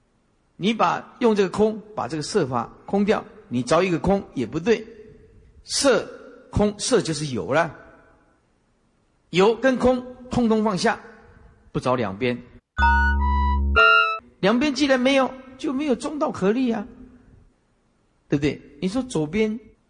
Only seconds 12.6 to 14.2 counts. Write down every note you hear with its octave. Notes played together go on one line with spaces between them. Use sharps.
C#2 A#5 D#6 F#6
B5
A4 E5 D6 E6 F6